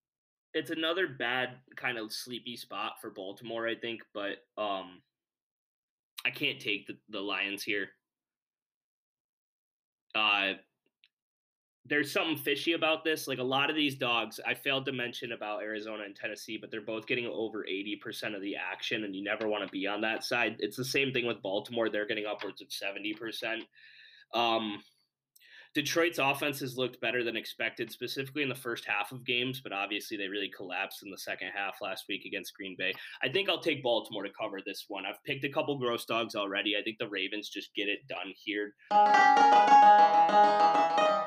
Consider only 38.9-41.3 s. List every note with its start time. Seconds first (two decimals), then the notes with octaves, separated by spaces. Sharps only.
38.91 G#3
39.06 C#4
39.14 G4
39.21 C#4
39.36 C#4 A#4
39.52 G#3 B4
39.67 C#4 C#5
39.82 G#3
39.98 E3
40.14 E3
40.29 G#3
40.44 D#4
40.60 E3
40.74 E3 E5
40.90 E3
40.98 D#5
41.05 G3